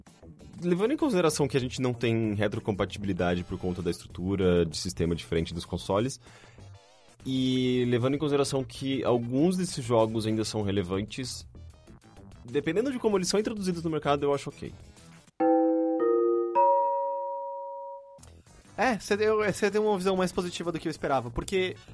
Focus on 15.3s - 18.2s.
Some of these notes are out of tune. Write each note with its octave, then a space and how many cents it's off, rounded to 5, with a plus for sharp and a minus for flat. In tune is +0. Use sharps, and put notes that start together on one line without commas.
E4 -30 B4 +40 G5 +0
F4 +0 A#4 +0 D#6 +0
C#5 +0 A#5 +35